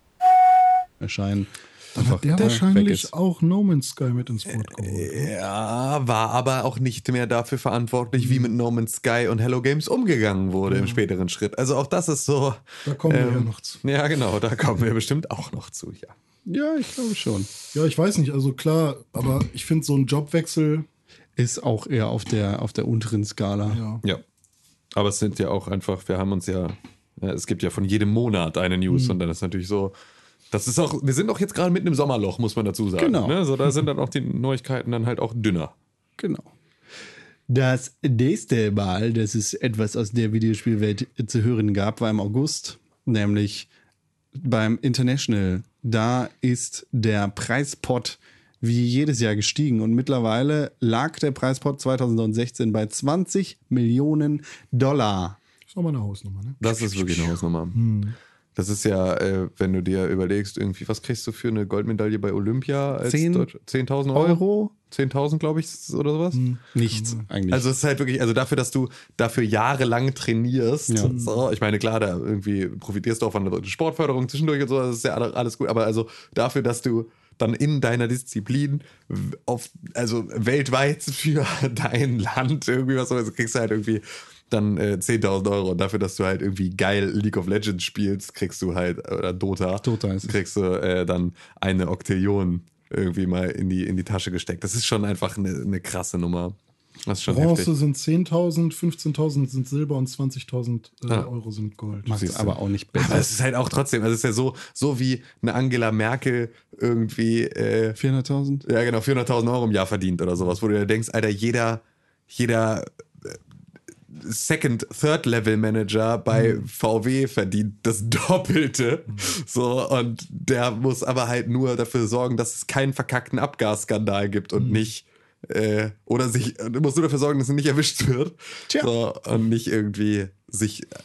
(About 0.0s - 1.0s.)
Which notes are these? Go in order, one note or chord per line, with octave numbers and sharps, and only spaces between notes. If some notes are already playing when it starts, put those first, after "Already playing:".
F#5